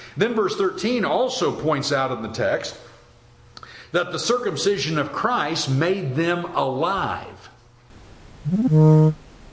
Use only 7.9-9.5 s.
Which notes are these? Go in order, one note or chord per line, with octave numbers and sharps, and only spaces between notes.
D3
F#3
A3
C4
D#3